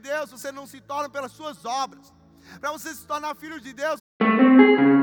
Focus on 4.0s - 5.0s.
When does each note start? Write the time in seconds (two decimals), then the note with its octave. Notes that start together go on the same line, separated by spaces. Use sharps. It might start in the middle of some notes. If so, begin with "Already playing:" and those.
4.21 A3
4.39 C4
4.59 G#4
4.78 C#3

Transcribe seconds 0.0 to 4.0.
Deus, você não se torna pelas suas obras, para você se tornar filho de Deus,